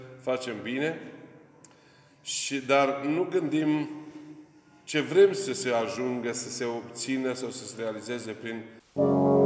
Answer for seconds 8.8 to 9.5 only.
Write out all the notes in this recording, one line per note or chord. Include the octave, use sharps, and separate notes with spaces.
F#2 C#3 G#3 C#4 D5